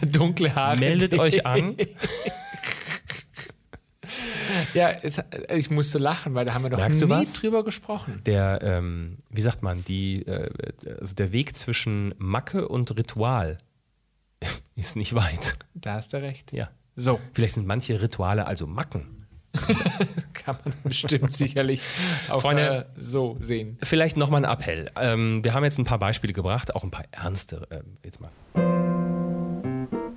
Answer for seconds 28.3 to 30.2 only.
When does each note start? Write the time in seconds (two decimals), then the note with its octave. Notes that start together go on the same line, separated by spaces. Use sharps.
28.55 E2 F3 C5
29.64 C3
29.92 A#3 E4 A#4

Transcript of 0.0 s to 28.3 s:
Dunkle Haare. Meldet euch an. Ja, es, ich musste lachen, weil da haben wir doch Merkst nie was? drüber gesprochen. Der, ähm, wie sagt man, die, äh, also der Weg zwischen Macke und Ritual ist nicht weit. Da hast du recht. Ja. So, Vielleicht sind manche Rituale also Macken. kann man bestimmt sicherlich auch Freunde, äh, so sehen. Vielleicht nochmal ein Appell. Ähm, wir haben jetzt ein paar Beispiele gebracht, auch ein paar ernste, äh, jetzt mal